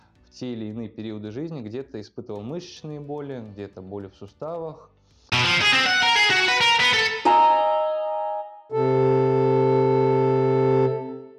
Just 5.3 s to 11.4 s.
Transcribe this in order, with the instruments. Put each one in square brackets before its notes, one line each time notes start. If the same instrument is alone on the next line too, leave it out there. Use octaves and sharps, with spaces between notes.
[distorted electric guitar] B2
F3
G#4
C4
F#5
A#4
G#4
F#4
B4
A#4
B3
A4
[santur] D#5 G#5 A#5 E6
[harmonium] C3 A4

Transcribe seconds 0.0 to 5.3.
в те или иные периоды жизни где-то испытывал мышечные боли, где-то боли в суставах,